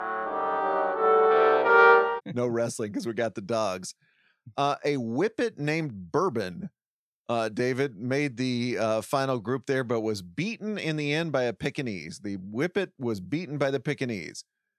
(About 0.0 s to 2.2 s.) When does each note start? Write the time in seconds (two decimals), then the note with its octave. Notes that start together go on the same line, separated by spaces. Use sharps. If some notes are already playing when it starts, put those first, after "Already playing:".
Already playing: A2 F#3
0.25 F#2 D3 G3 D#4 G4
0.60 G2 D#3 F#3
0.95 A2 G3 F#4 A4
1.29 C2 C3 G3
1.64 A2 G3 G4 A#4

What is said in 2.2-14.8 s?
No wrestling because we got the dogs. Uh, a whippet named Bourbon, uh, David made the uh, final group there, but was beaten in the end by a Pekingese. The whippet was beaten by the Pekingese.